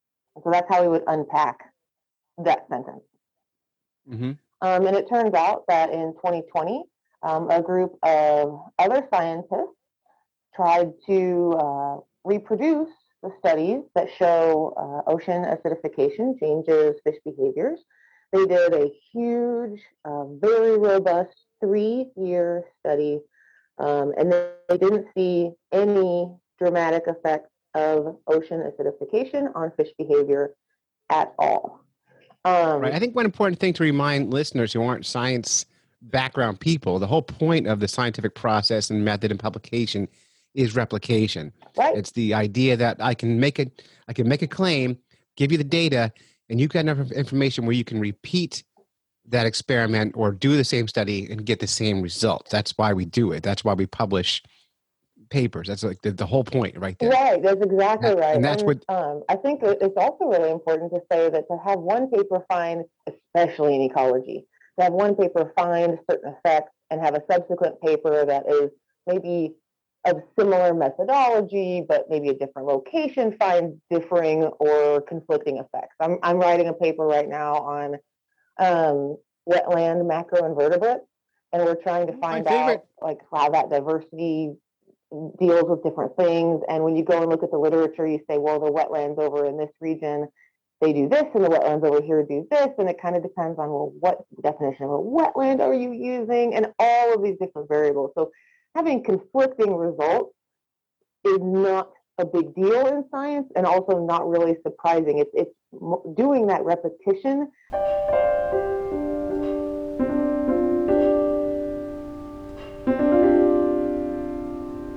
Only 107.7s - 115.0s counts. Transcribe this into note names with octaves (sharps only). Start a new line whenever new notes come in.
D5 G5
D5
C5 F5
G4 C5
D4 G4
D4 G4
C4
D4
C4 F4
D4 G4
C4
D4
F4
D4 G4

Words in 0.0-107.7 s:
And so that's how we would unpack that sentence. hmm Um, and it turns out that in 2020, um, a group of other scientists tried to uh, reproduce the studies that show uh, ocean acidification changes fish behaviors. They did a huge, uh, very robust three year study, um, and they, they didn't see any dramatic effects of ocean acidification on fish behavior at all. Um, Right. I think one important thing to remind listeners who aren't science background people, the whole point of the scientific process and method and publication is replication. right? It's the idea that I can make a I can make a claim, give you the data, and you've got enough information where you can repeat that experiment or do the same study and get the same results. That's why we do it. That's why we publish papers. That's like the, the whole point right there. Right, that's exactly right. and that's what- um, I think it's also really important to say that to have one paper find, especially in ecology, to have one paper find certain effects and have a subsequent paper that is maybe of similar methodology, but maybe a different location find differing or conflicting effects. I'm, I'm writing a paper right now on um, wetland macroinvertebrates, and we're trying to find out like how that diversity deals with different things. And when you go and look at the literature, you say, well, the wetlands over in this region, they do this, and the wetlands over here do this. And it kind of depends on, well, what definition of a wetland are you using, and all of these different variables. So having conflicting results is not a big deal in science and also not really surprising. It's, it's doing that repetition